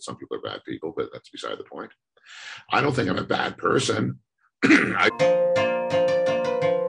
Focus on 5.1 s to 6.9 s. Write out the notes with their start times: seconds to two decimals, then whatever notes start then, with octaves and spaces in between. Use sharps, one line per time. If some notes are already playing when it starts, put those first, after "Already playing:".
Already playing: A#3 F4
5.19 F3 D#5
5.56 A#3 F4 D5
5.90 F3 D#5
6.08 D5
6.26 A#3 F4 D5
6.44 B4
6.62 F3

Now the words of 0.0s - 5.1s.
some people are bad people, but that's beside the point. I don't think I'm a bad person. I